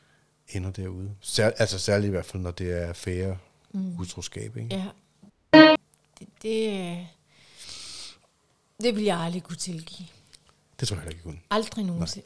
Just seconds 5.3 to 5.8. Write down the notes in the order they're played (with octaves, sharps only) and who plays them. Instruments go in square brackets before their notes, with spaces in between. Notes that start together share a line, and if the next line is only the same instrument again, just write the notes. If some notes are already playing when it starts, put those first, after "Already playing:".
[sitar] D#4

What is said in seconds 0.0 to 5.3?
ender derude. Sær, altså særligt i hvert fald, når det er færre mm. utroskab. Ikke? ja.